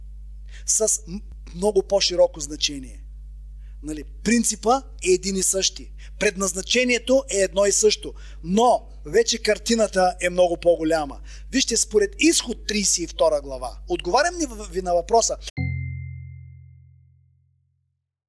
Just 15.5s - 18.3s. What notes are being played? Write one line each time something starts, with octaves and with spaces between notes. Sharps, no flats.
F2 C3 C7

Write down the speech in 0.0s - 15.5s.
с много по-широко значение. Нали, принципа е един и същи. Предназначението е едно и също. Но вече картината е много по-голяма. Вижте, според изход 32 глава, отговарям ви на въпроса,